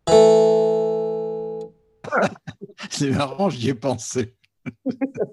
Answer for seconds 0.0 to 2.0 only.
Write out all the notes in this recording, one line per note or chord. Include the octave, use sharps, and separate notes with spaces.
E3 A3